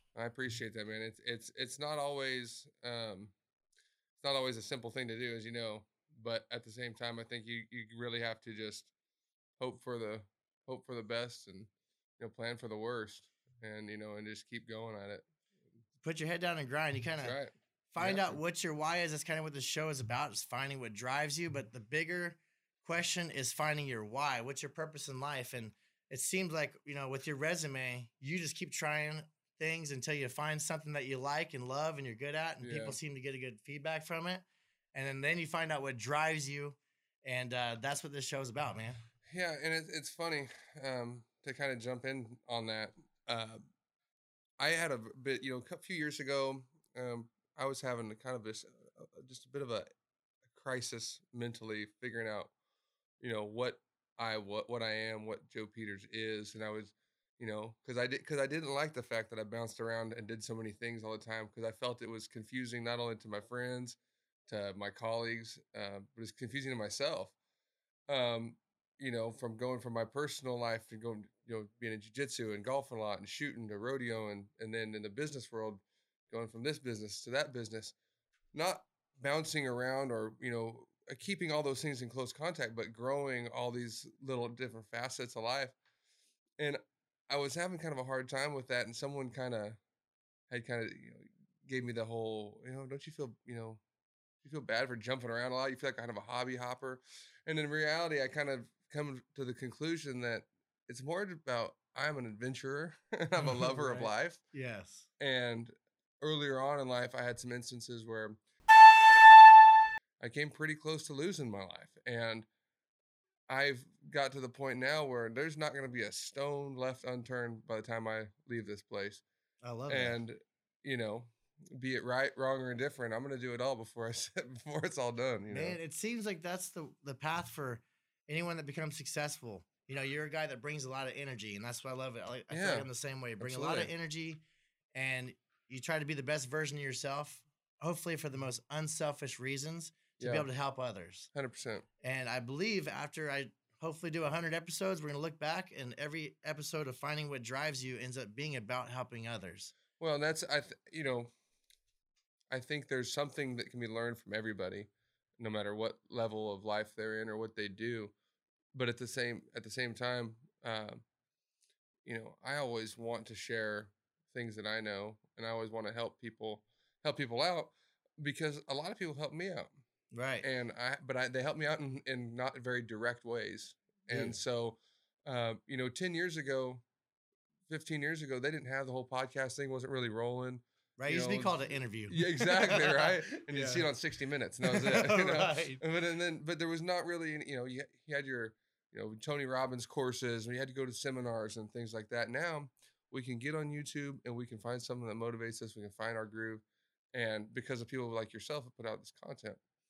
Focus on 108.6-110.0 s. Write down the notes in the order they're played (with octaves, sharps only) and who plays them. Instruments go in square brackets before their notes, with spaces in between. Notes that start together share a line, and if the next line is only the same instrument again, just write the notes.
[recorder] A5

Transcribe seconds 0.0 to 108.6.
I appreciate that, man. It's it's it's not always um, it's not always a simple thing to do, as you know. But at the same time, I think you you really have to just hope for the hope for the best and you know plan for the worst, and you know and just keep going at it. Put your head down and grind. You kind of right. find Yeah. out what your why is. That's kind of what the show is about, is finding what drives you. But the bigger question is finding your why. What's your purpose in life? And it seems like, you know, with your resume, you just keep trying things until you find something that you like and love and you're good at. And Yeah. people seem to get a good feedback from it. And then, then you find out what drives you. And uh, that's what this show is about, man. Yeah, and it, it's funny um, to kind of jump in on that. Uh, I had a bit, you know, a few years ago, um, I was having a kind of this, uh, uh, just a bit of a crisis mentally, figuring out, you know, what I what what I am, what Joe Peters is, and I was, you know, because I did because I didn't like the fact that I bounced around and did so many things all the time because I felt it was confusing not only to my friends, to my colleagues, uh, but it's confusing to myself. Um, you know, from going from my personal life to going, you know, being in jujitsu and golfing a lot and shooting to rodeo and and then in the business world, going from this business to that business, not bouncing around or you know Uh, keeping all those things in close contact, but growing all these little different facets of life. And I was having kind of a hard time with that, and someone kind of had kind of you know gave me the whole you know don't you feel you know you feel bad for jumping around a lot you feel like kind of a hobby hopper and in reality i kind of come to the conclusion that it's more about i'm an adventurer and i'm a lover of life Yes. and earlier on in life i had some instances where